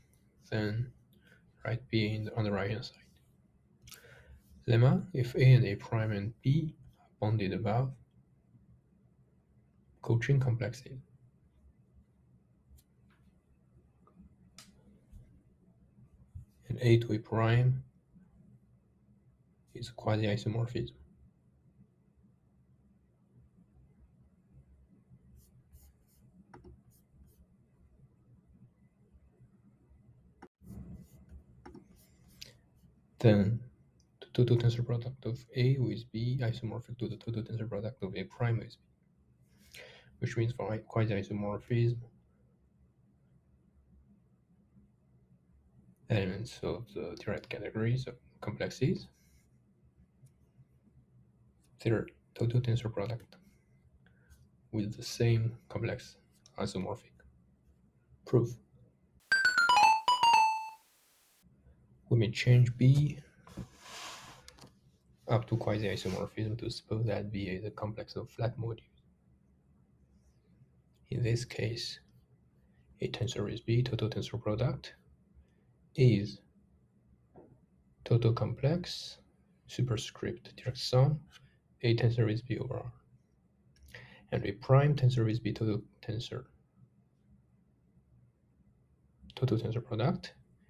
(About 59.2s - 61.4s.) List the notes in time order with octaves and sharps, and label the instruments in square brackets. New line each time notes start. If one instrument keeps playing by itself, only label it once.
[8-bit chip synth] G6
F#6
F6
B5
G#5
A5
B5
A#5
A5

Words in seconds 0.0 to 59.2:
Then write B the, on the right hand side. Lemma, if A and A prime and B are bounded above Cauchy complexity. And A to A prime is a quasi-isomorphism. Then the total tensor product of A with B isomorphic to the total tensor product of A prime with B, which means for quasi-isomorphism, elements of the derived categories of complexes, their total tensor product with the same complex isomorphic. Proof.